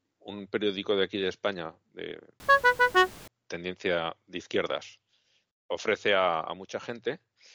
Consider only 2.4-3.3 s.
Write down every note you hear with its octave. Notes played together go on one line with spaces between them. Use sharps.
C#5
B4
B4
F#4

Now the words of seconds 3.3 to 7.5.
tendencia de izquierdas ofrece a, mucha gente.